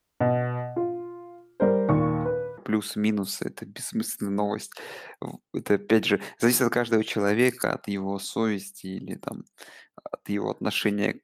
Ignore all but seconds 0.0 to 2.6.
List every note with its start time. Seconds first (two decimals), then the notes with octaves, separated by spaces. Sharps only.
0.21 B2
0.76 F4
1.60 G3 A#4 C5
1.89 D#2 A#2 C#6
2.25 B4